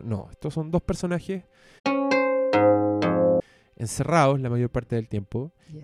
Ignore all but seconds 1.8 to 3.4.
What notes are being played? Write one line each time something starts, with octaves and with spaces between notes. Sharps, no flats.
C#4
C5
G#2
F2